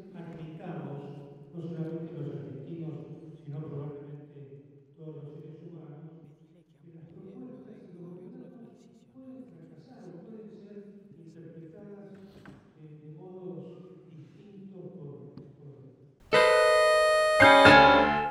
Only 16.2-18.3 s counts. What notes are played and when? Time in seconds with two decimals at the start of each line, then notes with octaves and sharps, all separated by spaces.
16.33 A4 B4 C5 D#5
17.40 G3 C#4 G6 C7
17.65 D2 A4 C5 G#5 F6 G#6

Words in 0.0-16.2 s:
admitamos, no solamente los argentinos, sino probablemente todos los seres humanos, que las propuestas de los gobiernos pueden fracasar o pueden ser interpretadas eh, de modos distintos por, por los,